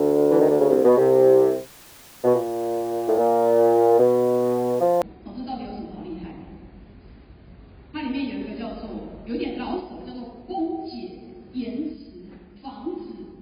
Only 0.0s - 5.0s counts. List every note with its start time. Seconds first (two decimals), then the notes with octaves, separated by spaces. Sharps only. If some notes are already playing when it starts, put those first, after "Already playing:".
Already playing: D2 D3
0.32 E3
0.42 D#3
0.51 D3
0.61 C#3
0.70 C2 C3
0.85 B2
0.98 C2 C3
2.24 B2
2.35 A#2
3.07 A2
3.17 A#2
3.99 B2
4.81 F3